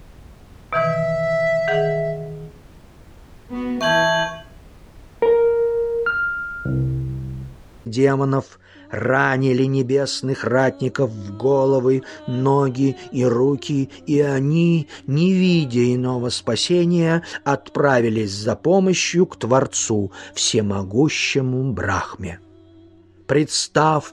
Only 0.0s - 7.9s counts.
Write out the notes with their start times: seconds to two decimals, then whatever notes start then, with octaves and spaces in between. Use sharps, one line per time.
0.73 B2 D#3 E3 E5
1.68 D#3 G#4 F#5
3.50 B3 F#4
3.81 E3 E5 A5 C#6 G6 G#6 F#7
5.22 A#4
6.06 F6
6.65 C2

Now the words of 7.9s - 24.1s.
демонов ранили небесных ратников в головы, ноги и руки, и они, не видя иного спасения, отправились за помощью к Творцу, всемогущему Брахме. Представ